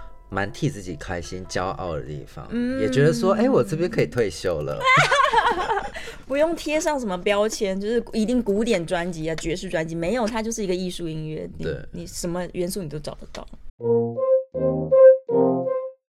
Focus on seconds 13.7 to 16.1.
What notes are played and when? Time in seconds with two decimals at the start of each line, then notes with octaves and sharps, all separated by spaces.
13.80 A#2 A#3 A#4
14.17 C5
14.54 D#2 D#3 C4 C5
14.92 C5
15.29 C3 F3 C4 A#4
15.66 C5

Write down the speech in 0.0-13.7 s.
蛮替自己开心、骄傲的地方。嗯，也觉得说，哎，我这边可以退休了，不用贴上什么标签，就是一定古典专辑啊、爵士专辑，没有，它就是一个艺术音乐。你，你什么元素你都找得到。